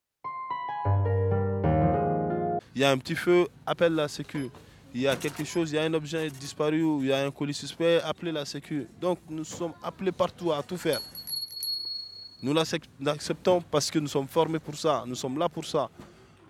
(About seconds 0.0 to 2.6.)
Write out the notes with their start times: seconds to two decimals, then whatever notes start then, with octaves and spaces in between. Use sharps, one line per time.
0.24 C6
0.50 B5
0.68 G#5
0.85 G2
1.05 A#4
1.31 G3
1.63 D#2
1.81 F3
1.93 G#3
2.30 F4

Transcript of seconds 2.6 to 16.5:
Il y a un petit feu, appelle la sécu. Il y a quelque chose, il y a un objet disparu ou il y a un colis suspect, appelez la sécu. Donc nous sommes appelés partout à tout faire. Nous l'accep- l'acceptons parce que nous sommes formés pour ça, nous sommes là pour ça.